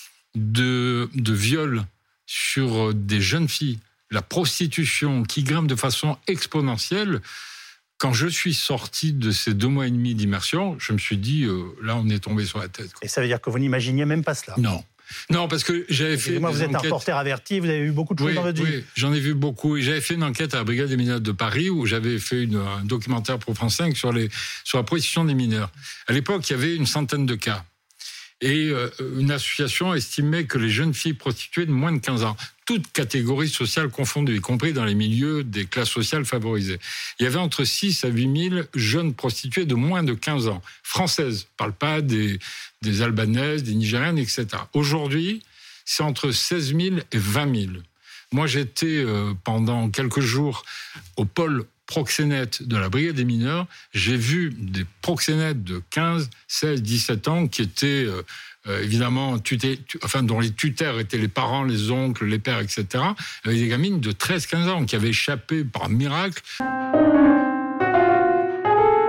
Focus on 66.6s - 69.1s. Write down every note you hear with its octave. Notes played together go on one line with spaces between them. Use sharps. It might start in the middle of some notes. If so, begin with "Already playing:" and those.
Already playing: C4
D#4
D4
C#4
C4
F#4
F4
F#4
G#4
A4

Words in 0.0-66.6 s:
de, de viols sur des jeunes filles, la prostitution qui grimpe de façon exponentielle, quand je suis sorti de ces deux mois et demi d'immersion, je me suis dit, euh, là, on est tombé sur la tête. Et ça veut dire que vous n'imaginiez même pas cela Non. Non, parce que j'avais fait. Moi, vous êtes un reporter averti, vous avez vu beaucoup de choses dans votre vie. Oui, j'en ai vu beaucoup. Et j'avais fait une enquête à la Brigade des mineurs de Paris où j'avais fait une, un documentaire pour France 5 sur, les, sur la prostitution des mineurs. À l'époque, il y avait une centaine de cas. Et euh, une association estimait que les jeunes filles prostituées de moins de 15 ans, toutes catégories sociales confondues, y compris dans les milieux des classes sociales favorisées. Il y avait entre 6 à 8 000 jeunes prostituées de moins de 15 ans, françaises, je parle pas des, des albanaises, des nigériennes, etc. Aujourd'hui, c'est entre 16 000 et 20 000. Moi, j'étais euh, pendant quelques jours au pôle proxénètes de la brigade des mineurs, j'ai vu des proxénètes de 15, 16, 17 ans qui étaient euh, euh, évidemment tutés, enfin dont les tuteurs étaient les parents, les oncles, les pères, etc. Avec des gamines de 13, 15 ans qui avaient échappé par miracle